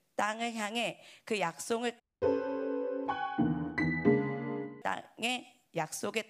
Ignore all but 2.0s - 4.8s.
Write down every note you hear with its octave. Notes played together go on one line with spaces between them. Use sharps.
C#4 G4 A4 B4 C5
G5 G#5 C#6 F#6
E2 D3 D#3 A#3
E2 D#3 B6
C#3 G#3 A#3 D4